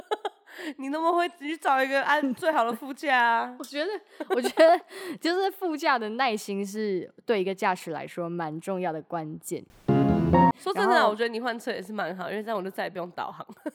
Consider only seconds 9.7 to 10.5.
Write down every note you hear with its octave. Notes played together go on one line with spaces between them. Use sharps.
C#3 G#3 F4
E2
F3 C4 C#5 A#5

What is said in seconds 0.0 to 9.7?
你那么会，你去找一个安最好的副驾啊。我觉得，我觉得就是副驾的耐心是对一个驾驶来说蛮重要的关键。